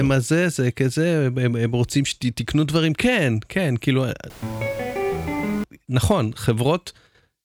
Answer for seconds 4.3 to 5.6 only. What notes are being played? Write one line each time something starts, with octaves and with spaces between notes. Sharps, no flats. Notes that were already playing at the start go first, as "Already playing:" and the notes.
A2
C#5
B3
G4
E2
D4
G#3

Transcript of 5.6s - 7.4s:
נכון, חברות